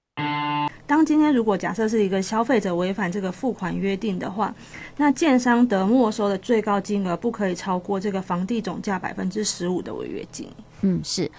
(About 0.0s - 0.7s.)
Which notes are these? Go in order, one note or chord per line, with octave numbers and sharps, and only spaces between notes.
D3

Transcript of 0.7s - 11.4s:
当今天如果假设是一个消费者违反这个付款约定的话，那建商得没收的最高金额不可以超过这个房地总价百分之十五的违约金。嗯，是。